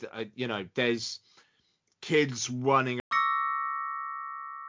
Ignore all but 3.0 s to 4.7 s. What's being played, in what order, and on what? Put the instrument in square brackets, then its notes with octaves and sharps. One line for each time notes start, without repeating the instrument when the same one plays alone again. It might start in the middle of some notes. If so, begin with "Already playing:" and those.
[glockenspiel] C#6 D6 E6 A#6 C#7